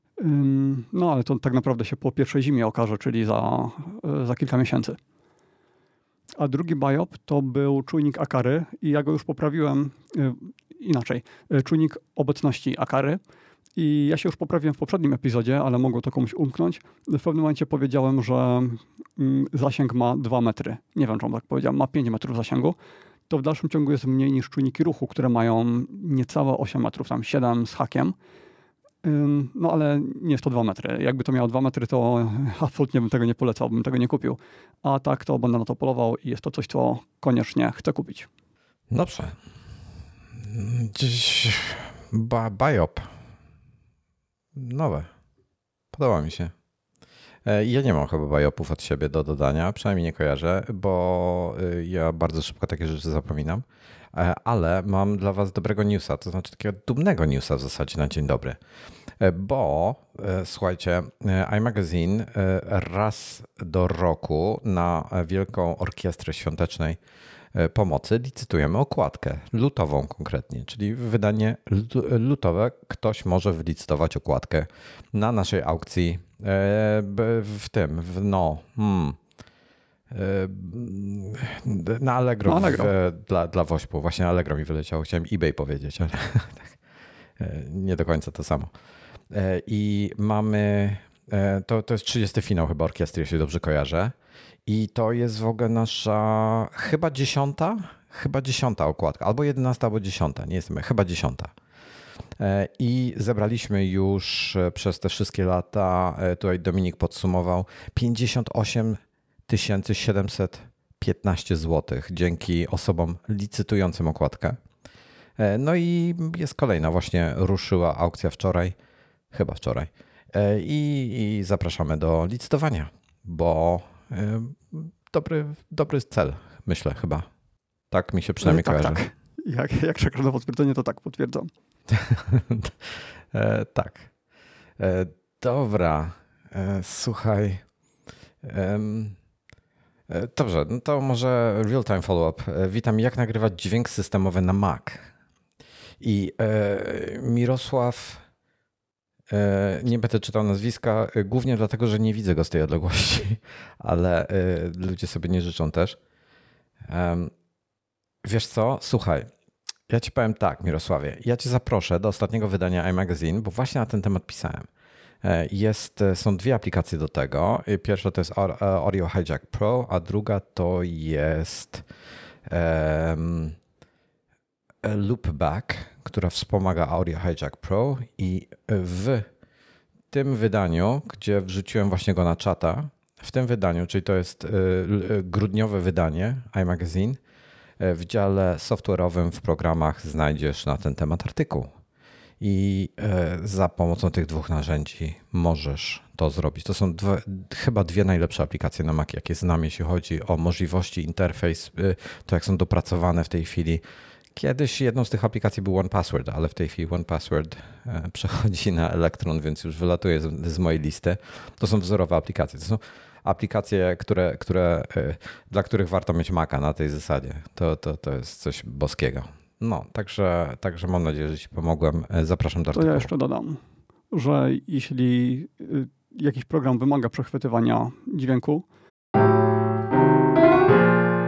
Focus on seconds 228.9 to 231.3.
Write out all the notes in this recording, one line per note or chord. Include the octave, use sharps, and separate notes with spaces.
A2 F#3 G4
C3 D#3 F#3
E4
F4
F#4
G4
A#2 F3 G#4